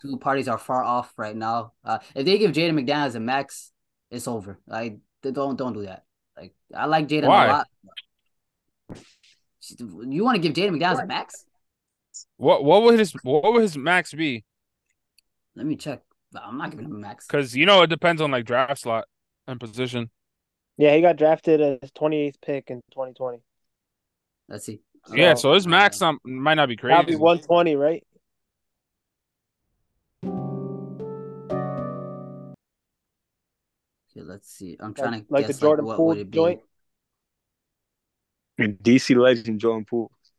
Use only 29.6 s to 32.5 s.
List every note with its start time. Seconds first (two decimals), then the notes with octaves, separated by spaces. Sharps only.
30.23 F#3 G3 C4 D#4 F#4 G4
30.37 C#3
31.00 A4
31.50 C#3 F#3 C#4 F#4 D5 D#5
31.77 B3 D5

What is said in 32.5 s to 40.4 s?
Okay, let's see. I'm trying Like, to like the Jordan what Poole would joint. And DC legend Jordan Poole.